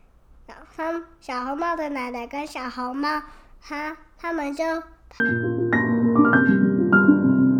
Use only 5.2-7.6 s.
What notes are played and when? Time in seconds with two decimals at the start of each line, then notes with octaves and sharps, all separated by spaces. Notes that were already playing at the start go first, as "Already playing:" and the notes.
Already playing: A#3 G6
5.28 A#2
5.43 F4
5.58 F4
5.73 A#2 A#6
5.88 A#3
6.03 A#3
6.15 D4 D6
6.25 F6
6.33 C3 G6
6.48 G3
6.63 G3
6.78 F4
6.92 G3 F6
7.08 D4
7.23 C3
7.38 C3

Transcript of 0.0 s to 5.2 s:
然后小红帽的奶奶跟小红帽，他他们就